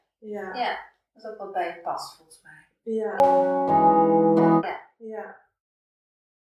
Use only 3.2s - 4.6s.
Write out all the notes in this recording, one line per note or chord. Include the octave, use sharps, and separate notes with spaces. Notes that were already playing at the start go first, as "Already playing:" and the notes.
Already playing: F#3 C#4 F#4
E3 G#3 D#4
E3 B3 D#4 F#4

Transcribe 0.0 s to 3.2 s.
ja. Ja, dat is ook wat bij je past volgens mij. Ja.